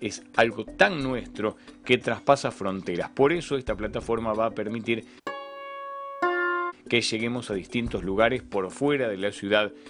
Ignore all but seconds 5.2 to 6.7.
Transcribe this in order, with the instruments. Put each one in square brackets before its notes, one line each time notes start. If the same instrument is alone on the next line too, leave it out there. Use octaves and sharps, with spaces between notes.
[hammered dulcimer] C#5
F4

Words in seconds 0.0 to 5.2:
es algo tan nuestro que traspasa fronteras. Por eso esta plataforma va a permitir